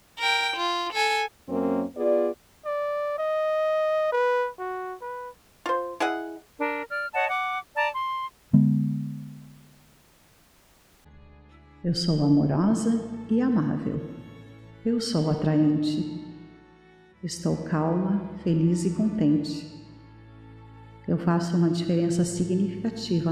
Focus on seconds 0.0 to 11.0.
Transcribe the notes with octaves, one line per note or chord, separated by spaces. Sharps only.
A#4 G5
F4
A4 G#5
F#2 A#3 C4 C#4
B3 F4 G#4 D5
D5
D#5
B4
F#4
B4
F4 C5
E4 G#4 D#5 F#5
D4 A#4
D5 F6
C#5 D#5 F#5 A5
F#5 D6
D5 A5 A#5
C6
D3 G#3 B3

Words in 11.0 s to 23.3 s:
Eu sou amorosa e amável. Eu sou atraente. Estou calma, feliz e contente. Eu faço uma diferença significativa